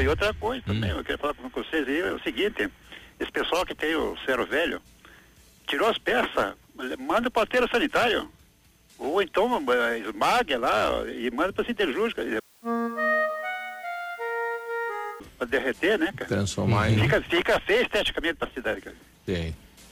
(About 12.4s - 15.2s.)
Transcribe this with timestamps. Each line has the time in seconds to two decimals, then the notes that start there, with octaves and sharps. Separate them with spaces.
12.65 A#3
12.97 D#5
13.43 F#5
13.83 F5
14.20 A#4
14.68 A#4
14.89 G#4